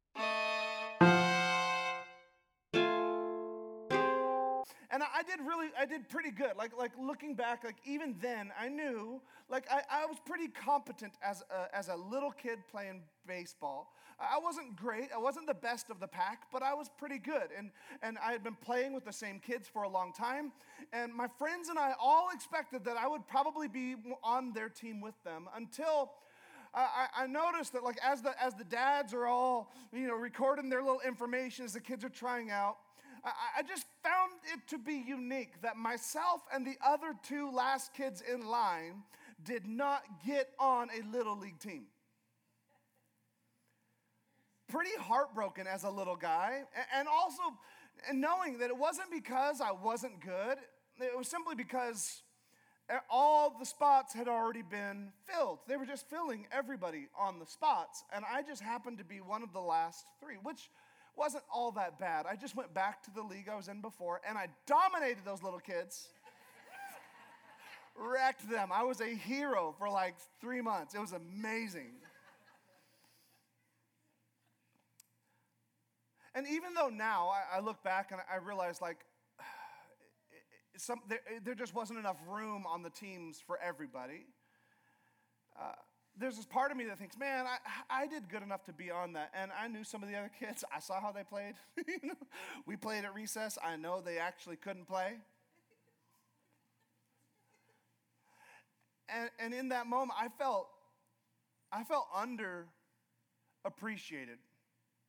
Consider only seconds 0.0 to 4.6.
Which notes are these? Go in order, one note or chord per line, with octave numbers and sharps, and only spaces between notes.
A3 D#5
F3 C5 F#5
A3 F4 G#5
C4 G4 G#4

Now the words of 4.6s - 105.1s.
and I did really I did pretty good. Like like looking back, like even then I knew like I, I was pretty competent as a, as a little kid playing baseball. I wasn't great, I wasn't the best of the pack, but I was pretty good. And, and I had been playing with the same kids for a long time. And my friends and I all expected that I would probably be on their team with them until. I, noticed that like as the as the dads are all you know recording their little information as the kids are trying out I, I just found it to be unique that myself and the other two last kids in line did not get on a little league team pretty heartbroken as a little guy. And also knowing that it wasn't because I wasn't good, it was simply because all the spots had already been filled. They were just filling everybody on the spots. And I just happened to be one of the last three, which wasn't all that bad. I just went back to the league I was in before and I dominated those little kids. Wrecked them. I was a hero for like three months. It was amazing. And even though now I, I look back and I realize like some, there, there, just wasn't enough room on the teams for everybody. Uh, there's this part of me that thinks, man, I, I did good enough to be on that. And I knew some of the other kids. I saw how they played. we played at recess. I know they actually couldn't play. And, and in that moment, I felt, I felt underappreciated.